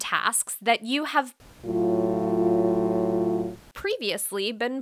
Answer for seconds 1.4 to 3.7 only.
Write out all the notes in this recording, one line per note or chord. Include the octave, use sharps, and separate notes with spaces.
A2 F#3 F4